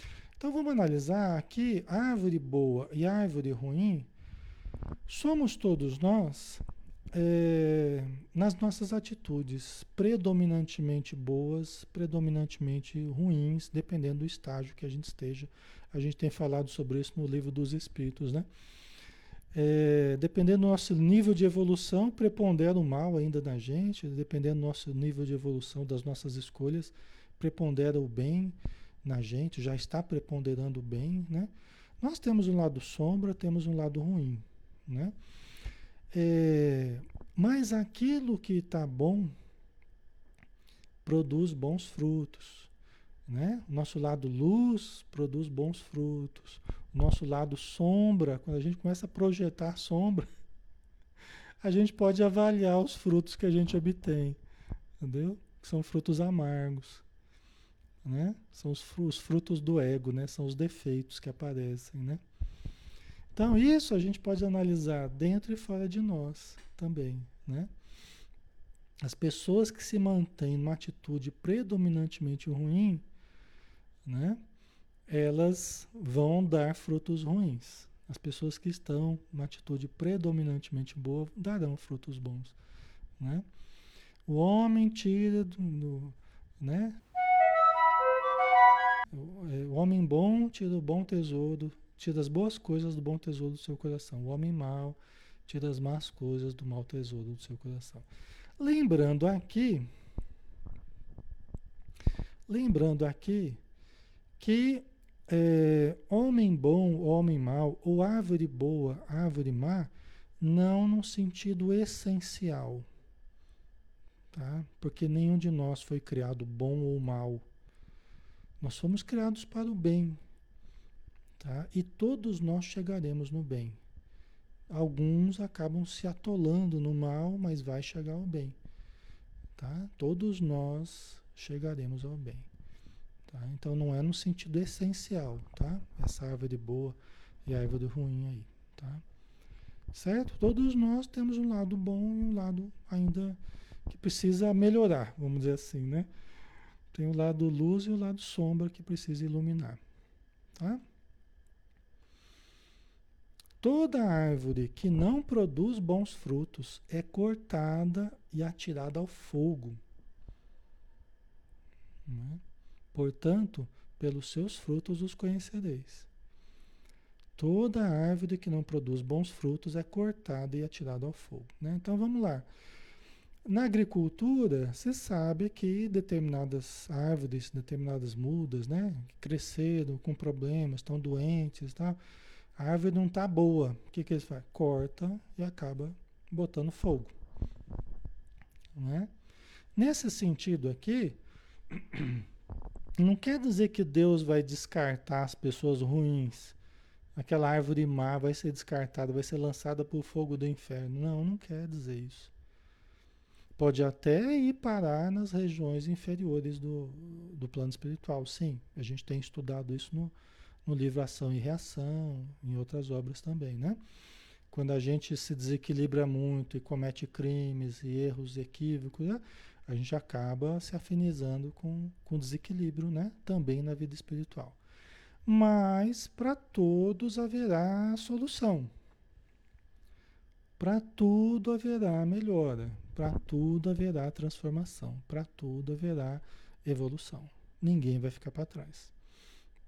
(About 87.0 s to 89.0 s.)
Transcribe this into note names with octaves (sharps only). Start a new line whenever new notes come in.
F#5
E5
E6
B5
C5
D6
F#5
B5
G#6